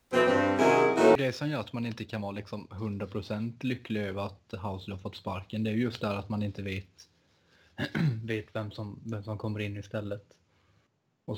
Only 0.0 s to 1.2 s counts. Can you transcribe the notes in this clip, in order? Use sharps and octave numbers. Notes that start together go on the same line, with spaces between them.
F2 B2 E3 C4
G2 C4
F#2 C3 D#3 E4 G#4
A#2 E3 A3 C#4 D#4 F#4